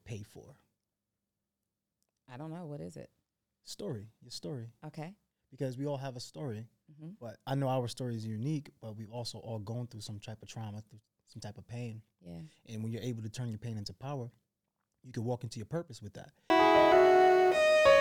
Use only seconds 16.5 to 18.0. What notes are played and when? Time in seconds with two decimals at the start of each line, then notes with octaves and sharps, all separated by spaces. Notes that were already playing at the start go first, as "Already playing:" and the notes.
Already playing: E4 F#4
16.59 G#4
16.75 D#5
16.92 F#4 E5
17.53 D#5
17.85 C#5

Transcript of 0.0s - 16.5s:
pay for? I don't know. What is it? Story, your story, Okay. because we all have a story. Mm-hmm. But I know our story is unique, but we've also all gone through some type of trauma, through some type of pain. Yeah. And when you're able to turn your pain into power, you can walk into your purpose with that,